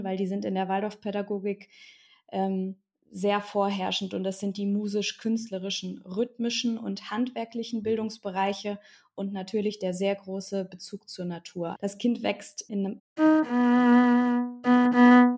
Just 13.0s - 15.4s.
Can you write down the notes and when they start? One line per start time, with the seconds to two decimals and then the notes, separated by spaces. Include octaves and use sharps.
13.18 D#4
13.48 B3
14.65 B3
14.94 B3